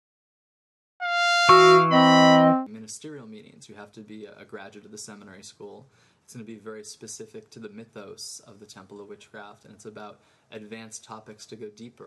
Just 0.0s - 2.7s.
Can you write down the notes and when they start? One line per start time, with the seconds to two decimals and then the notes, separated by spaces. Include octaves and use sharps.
1.03 F5
1.49 E3 F#4 C#6 E6
1.91 C4 D#5 B5